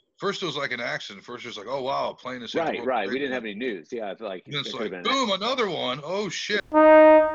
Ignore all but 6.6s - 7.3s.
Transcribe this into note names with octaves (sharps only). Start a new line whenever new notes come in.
D#4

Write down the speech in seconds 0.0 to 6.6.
First, first it was like an accident. First it was like, oh wow, a plane is hit. Right, right. We didn't have any news. Yeah, I feel like it's like boom, another one. Oh shit!